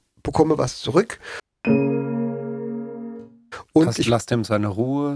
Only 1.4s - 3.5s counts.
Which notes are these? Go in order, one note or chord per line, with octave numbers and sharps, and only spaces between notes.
C#3 A#3 D#7